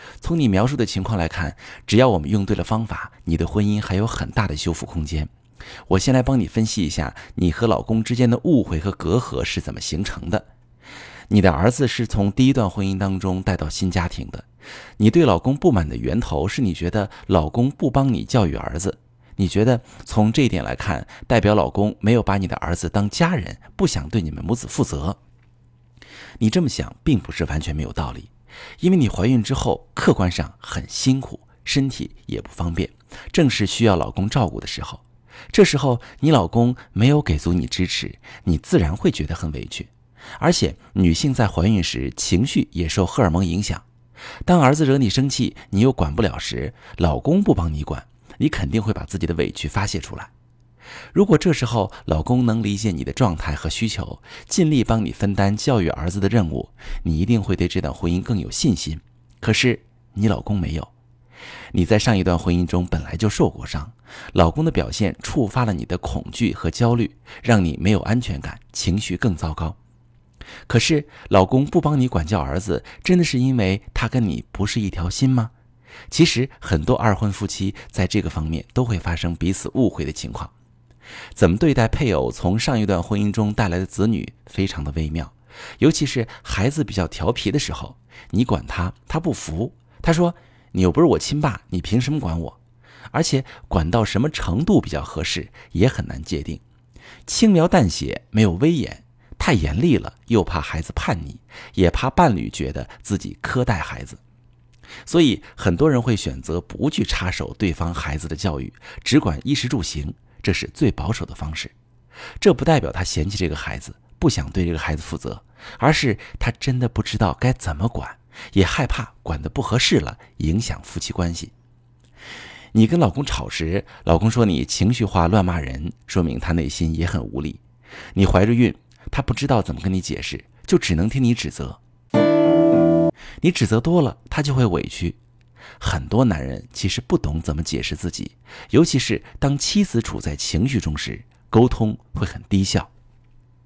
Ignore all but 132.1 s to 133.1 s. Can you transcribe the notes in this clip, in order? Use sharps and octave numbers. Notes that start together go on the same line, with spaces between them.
D#3 D4 E4
E2
E2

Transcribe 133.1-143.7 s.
你指责多了，他就会委屈。很多男人其实不懂怎么解释自己，尤其是当妻子处在情绪中时，沟通会很低效。